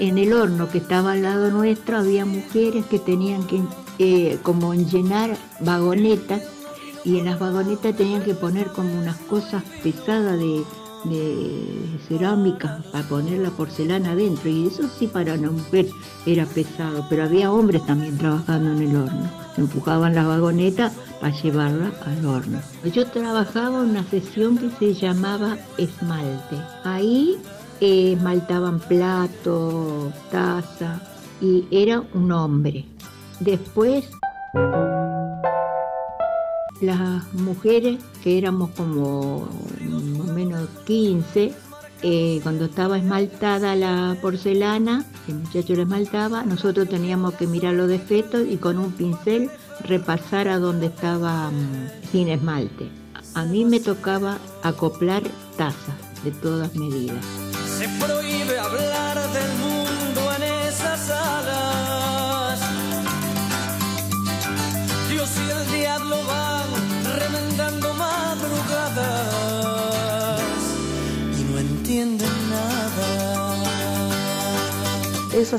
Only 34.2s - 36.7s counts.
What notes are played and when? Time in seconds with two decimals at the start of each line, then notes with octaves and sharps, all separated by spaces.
34.23 G5
34.54 G2 C#3 B4 F6
34.73 E3 C#5 F#5
35.44 C5 E5 F#5 A5
36.20 E5 F5